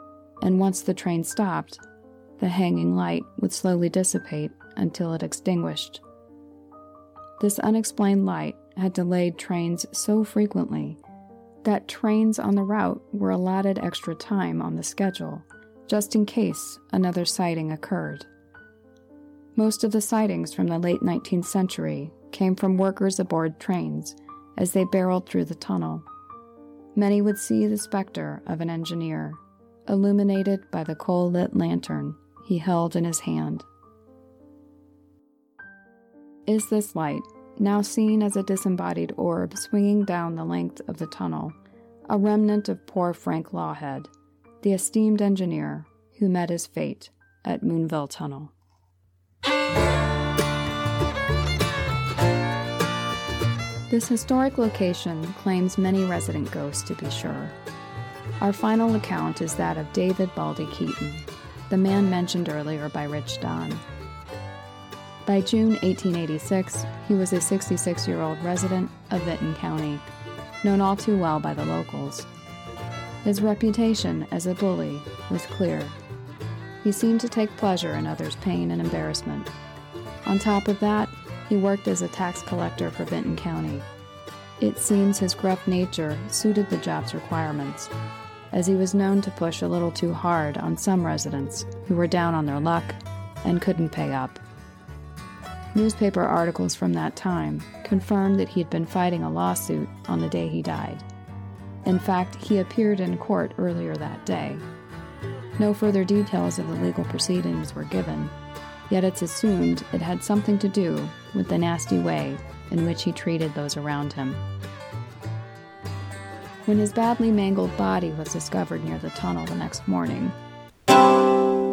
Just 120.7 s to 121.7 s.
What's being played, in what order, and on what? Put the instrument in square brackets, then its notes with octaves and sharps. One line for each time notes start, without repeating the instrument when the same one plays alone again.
[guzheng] G3 C4 D4 E4 B4